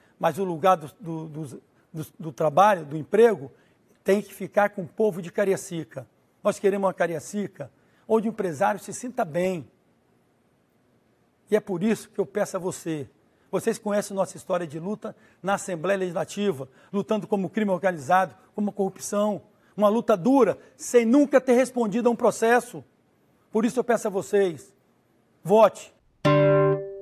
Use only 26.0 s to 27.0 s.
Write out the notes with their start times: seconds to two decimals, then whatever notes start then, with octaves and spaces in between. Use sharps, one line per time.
26.25 D3 G3 D4 C6